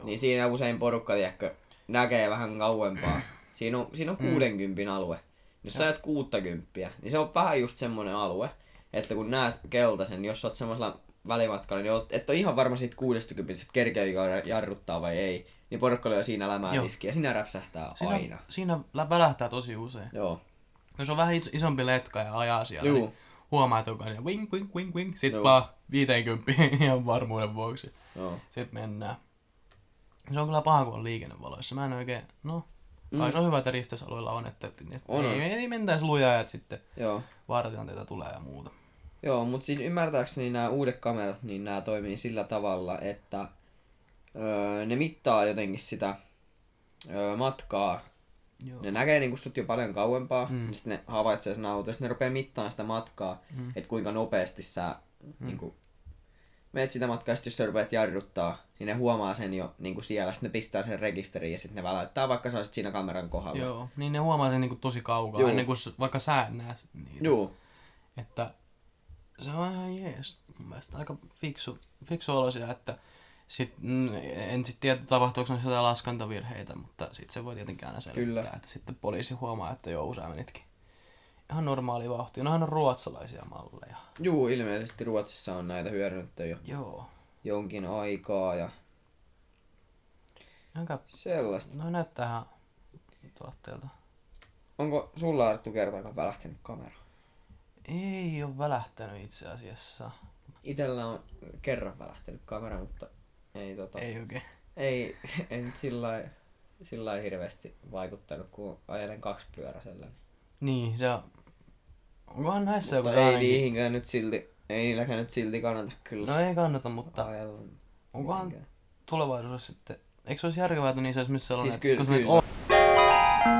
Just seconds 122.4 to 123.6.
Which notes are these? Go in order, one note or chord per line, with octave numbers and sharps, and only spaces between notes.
F#4 G#4 C#5 D#5 F5 G5
F5 B5 D#6
G5 G#5 A#5
G#5
A#3 F5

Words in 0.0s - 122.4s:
Niin siinä usein porukka, tiedätkö, näkee vähän kauempaa. Siinä on, siinä on Mm. 60 alue. Jos sä ajat 60, niin se on vähän just semmonen alue, että kun näet keltaisen, jos sä oot semmoisella välimatkalla, niin oot, et ole ihan varma siitä 60, että kerkeekö jarruttaa vai ei. Niin porukka lyö siinä lämää Joo. tiskiä ja siinä räpsähtää siinä, aina. siinä lä- välähtää tosi usein. Joo. Jos on vähän is- isompi letka ja ajaa siellä, Juu. niin huomaa, että onko siinä wing, wing, wing, wing. Sitten Joo. vaan 50 ihan varmuuden vuoksi. Joo. Sitten mennään. Se on kyllä paha, kun on liikennevaloissa. Mä en oikein, no, Mm. se on hyvä, että risteysalueilla on, että, että On, ei, on. ei, mentäisi lujaa, että sitten Joo. vaaratilanteita tulee ja muuta. Joo, mutta siis ymmärtääkseni nämä uudet kamerat, niin nämä toimii sillä tavalla, että öö, ne mittaa jotenkin sitä öö, matkaa Joo. Ne näkee niinku sut jo paljon kauempaa, Mm. niin sitten ne havaitsee sen auton, ne rupeaa mittaamaan sitä matkaa, Mm. että kuinka nopeasti sä mm. niinku, meet sitä matkaa, sit jos sä rupeat jarruttaa, niin ne huomaa sen jo niinku siellä, sitten ne pistää sen rekisteriin ja sitten ne väläyttää, vaikka sä olisit siinä kameran kohdalla. Joo, niin ne huomaa sen niinku tosi kaukaa, Joo. ennen kuin vaikka sä et näe niitä. Juu, Että se on ihan jees. Mun mielestä aika fiksu, fiksu olosia, että sit, mm, en sitten tiedä, tapahtuuko noissa jotain laskantavirheitä, mutta sitten se voi tietenkin aina selittää, Kyllä. että sitten poliisi huomaa, että joo, sä menitkin ihan normaali vauhti. Nohan on ruotsalaisia malleja. juu, ilmeisesti Ruotsissa on näitä hyödynnetty jo Joo. jonkin aikaa ja Aika, sellaista. no näyttää ihan tuotteelta. Onko sulla Arttu kertaakaan välähtänyt kamera? Ei ole välähtänyt itse asiassa. Itellä on kerran välähtänyt kamera, mutta ei tota... Ei oikein. Ei, ei nyt sillä lailla- sillä hirveästi vaikuttanut, kun ajelen kaksipyöräisellä. Niin, se on... Onkohan näissä joku Mutta ei sellainenkin- niihinkään nyt silti, ei niilläkään nyt silti kannata kyllä No ei kannata, mutta ajella. onkohan mihinkään. tulevaisuudessa sitten... Eikö se olisi järkevää, että niissä olisi sellainen, Siis että kyllä- kun kyllä.